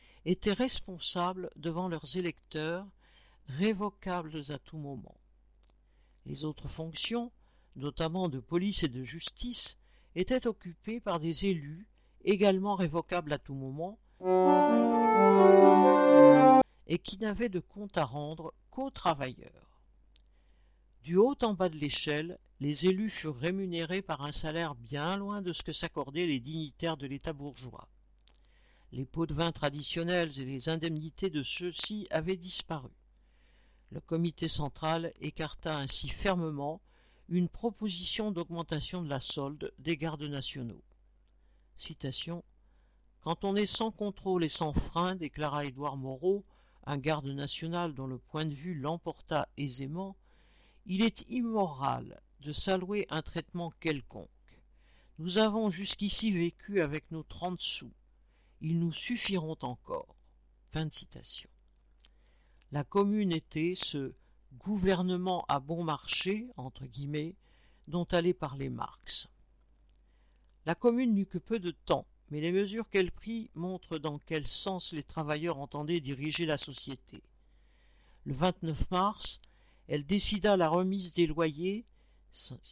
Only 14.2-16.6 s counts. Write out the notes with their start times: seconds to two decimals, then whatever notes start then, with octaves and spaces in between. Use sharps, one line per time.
14.22 F#3
14.45 D4
14.68 A#3
14.91 A4
15.14 G3
15.37 F#4
15.61 D4
15.84 C5
16.07 D3
16.30 C4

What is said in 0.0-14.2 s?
étaient responsables devant leurs électeurs, révocables à tout moment. Les autres fonctions, notamment de police et de justice, étaient occupés par des élus également révocables à tout moment